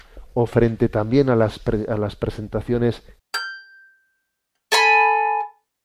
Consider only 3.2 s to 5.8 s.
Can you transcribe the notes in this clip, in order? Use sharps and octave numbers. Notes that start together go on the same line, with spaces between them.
G6
A4 G#5 B5